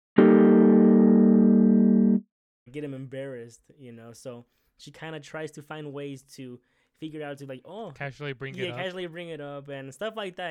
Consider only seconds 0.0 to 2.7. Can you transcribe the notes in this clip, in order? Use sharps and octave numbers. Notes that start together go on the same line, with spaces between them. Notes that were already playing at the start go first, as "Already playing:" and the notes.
G3 A#3 D#4 G4 A4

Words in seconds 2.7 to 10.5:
get him embarrassed, you know. So she kind of tries to find ways to figure out to like oh Casually bring yeah it up. casually bring it up and stuff like that.